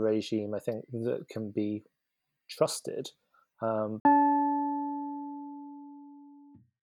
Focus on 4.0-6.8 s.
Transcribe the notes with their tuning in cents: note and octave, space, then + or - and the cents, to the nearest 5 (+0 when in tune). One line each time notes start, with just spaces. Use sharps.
C#4 +45 A5 -20